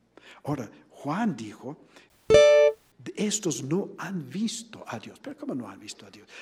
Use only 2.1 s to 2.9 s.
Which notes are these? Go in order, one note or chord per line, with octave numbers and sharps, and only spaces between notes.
A4 D5